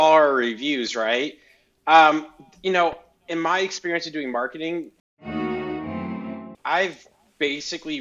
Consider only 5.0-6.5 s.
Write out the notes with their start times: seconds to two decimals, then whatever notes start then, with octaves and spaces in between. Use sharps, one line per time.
5.24 D#2 D#3 A3 D#4 F#4
5.81 F#2 E3 A3 C4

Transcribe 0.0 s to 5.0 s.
all our reviews, right? Um, you know, in my experience of doing marketing,